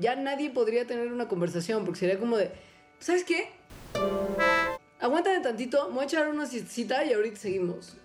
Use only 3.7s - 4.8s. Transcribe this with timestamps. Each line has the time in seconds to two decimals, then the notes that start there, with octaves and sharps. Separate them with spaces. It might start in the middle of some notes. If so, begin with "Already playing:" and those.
3.95 F3 G3 G#3 D5
4.39 E4 C5 A5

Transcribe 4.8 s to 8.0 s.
Aguántame tantito, me voy a echar una cita y ahorita seguimos.